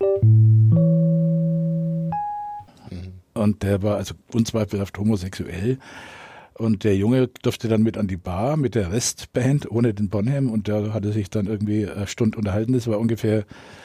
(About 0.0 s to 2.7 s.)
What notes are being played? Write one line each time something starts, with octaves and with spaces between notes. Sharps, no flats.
G4 D5
A2
E3 C#5
G#5